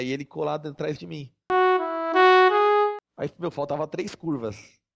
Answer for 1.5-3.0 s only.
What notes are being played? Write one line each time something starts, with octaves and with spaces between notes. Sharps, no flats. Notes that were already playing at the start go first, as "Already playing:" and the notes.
Already playing: F#4
E4
F#4
G#4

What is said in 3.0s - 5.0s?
Aí, meu, faltava três curvas.